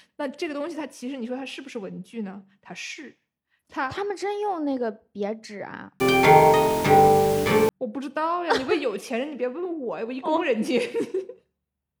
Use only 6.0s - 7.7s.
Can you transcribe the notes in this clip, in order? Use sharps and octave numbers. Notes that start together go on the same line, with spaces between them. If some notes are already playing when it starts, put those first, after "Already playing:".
Already playing: C3 F3 D5
G5
F2 D#3 A3 F5
D#5
G2 D3 G3
A#2 F3 A3 D5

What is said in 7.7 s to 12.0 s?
我不知道呀，你问有钱人，你别问我呀，我一工人阶级，